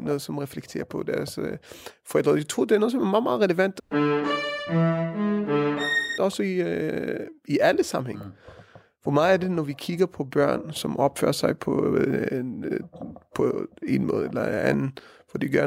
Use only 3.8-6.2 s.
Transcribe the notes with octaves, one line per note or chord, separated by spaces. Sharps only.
D3
D5
E3
G#3
D3
A#6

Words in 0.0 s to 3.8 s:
noget, som reflekterer på deres uh, forældre. Jeg tror, det er noget, som er meget, meget relevant